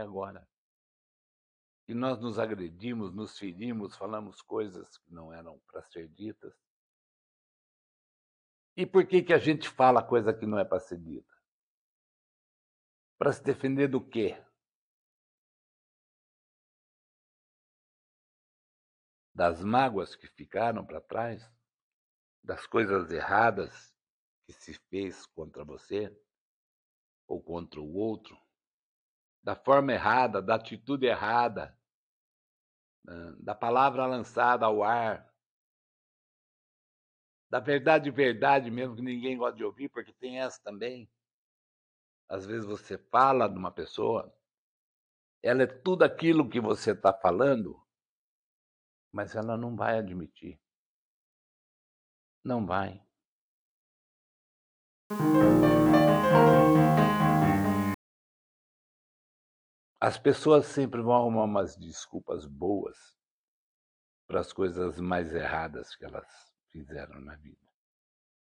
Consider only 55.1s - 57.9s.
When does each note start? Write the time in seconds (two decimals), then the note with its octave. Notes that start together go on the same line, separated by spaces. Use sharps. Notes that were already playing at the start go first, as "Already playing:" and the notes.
Already playing: G#3
55.19 D#3
55.34 C5
55.41 A#1
55.63 D#3 D5
55.86 D#2
55.93 D5
56.08 G#3
56.23 C5
56.31 D#2 A#4
56.46 C5
56.53 D#3
56.75 D#2
56.97 G#3
57.20 D#2
57.42 G2
57.64 G#3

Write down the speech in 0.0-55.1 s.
agora. E nós nos agredimos, nos ferimos, falamos coisas que não eram para ser ditas. E por que, que a gente fala coisa que não é para ser dita? Para se defender do quê? Das mágoas que ficaram para trás, das coisas erradas que se fez contra você ou contra o outro, da forma errada, da atitude errada, da palavra lançada ao ar, da verdade verdade mesmo que ninguém gosta de ouvir, porque tem essa também. Às vezes você fala de uma pessoa, ela é tudo aquilo que você está falando, mas ela não vai admitir. Não vai.